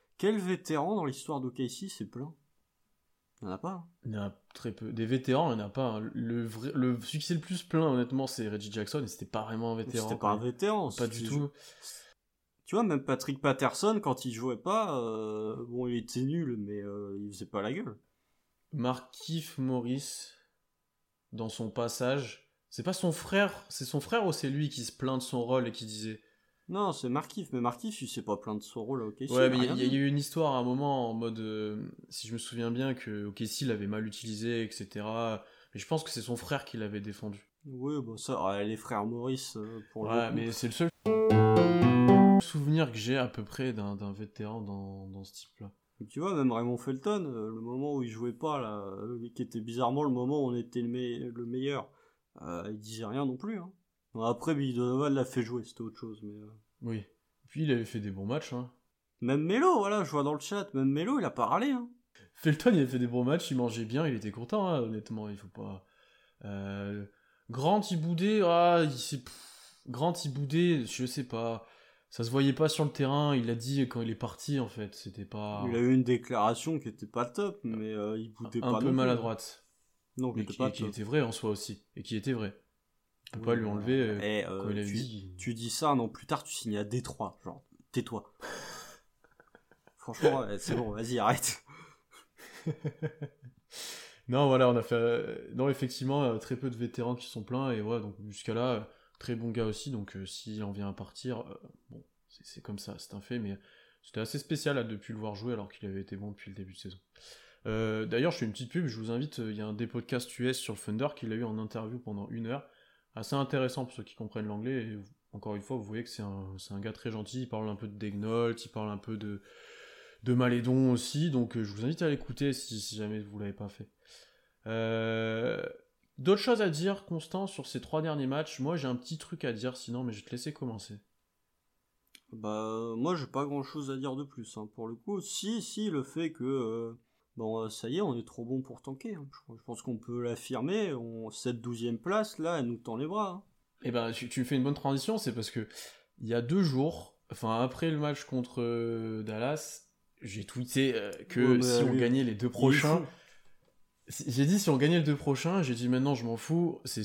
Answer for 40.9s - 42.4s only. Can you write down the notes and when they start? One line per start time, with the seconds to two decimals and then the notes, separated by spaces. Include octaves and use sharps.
41.06 A3
41.30 A2
41.56 F3
41.82 B2
42.08 G3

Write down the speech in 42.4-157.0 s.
souvenir que j'ai à peu près d'un vétéran dans, dans ce type-là. Tu vois, même Raymond Felton, euh, le moment où il jouait pas, là, euh, qui était bizarrement le moment où on était le, me- le meilleur, euh, il disait rien non plus. Hein. Après, Billy Donovan l'a fait jouer, c'était autre chose, mais... euh, Oui. Puis il avait fait des bons matchs. Hein. Même Melo, voilà, je vois dans le chat, même Melo, il a pas râlé, hein. Felton, il avait fait des bons matchs, il mangeait bien, il était content, hein, honnêtement, il faut pas... Euh... Grant, il boudait, ah, il s'est... Grant, il boudait, je sais pas... Ça se voyait pas sur le terrain, il a dit quand il est parti, en fait, c'était pas... Il a eu une déclaration qui était pas top, mais euh, il boudait pas un non peu maladroite, Non, qui mais qui, pas qui était vrai en soi aussi, et qui était vrai. On peut Oui, pas lui enlever euh, eh, euh, il tu, dit... tu dis ça un an plus tard, tu signes à Détroit, genre, tais-toi. Franchement, c'est bon, vas-y, arrête. Non, voilà, on a fait. euh, Non, effectivement, euh, très peu de vétérans qui sont pleins, et ouais, donc jusqu'à là, euh, très bon gars aussi, donc s'il en vient à partir, bon, c'est comme ça, c'est un fait, mais c'était assez spécial depuis le voir jouer alors qu'il avait été bon depuis le début de saison. D'ailleurs, je fais une petite pub, je vous invite, il y a un des podcasts US sur le Thunder qu'il a eu en interview pendant une heure, assez intéressant pour ceux qui comprennent l'anglais, encore une fois, vous voyez que c'est un, c'est un gars très gentil, il parle un peu de Degnault, il parle un peu de, de Malédon aussi, donc euh, je vous invite à l'écouter si, si jamais vous l'avez pas fait. Euh, D'autres choses à dire, Constant, sur ces trois derniers matchs? Moi, j'ai un petit truc à dire, sinon, mais je vais te laisser commencer. Bah, moi, j'ai pas grand chose à dire de plus, hein, pour le coup. Si, si, le fait que, euh, bon, ça y est, on est trop bon pour tanker. hein. Je, pense qu'on peut l'affirmer. On, cette douzième place, là, elle nous tend les bras. hein. Eh ben, tu, tu me fais une bonne transition, c'est parce que il y a deux jours, enfin après le match contre Dallas, j'ai tweeté euh, que Ouais, si on gagnait les deux prochains, j'ai dit si on gagnait les deux prochains, j'ai dit maintenant je m'en fous, c'est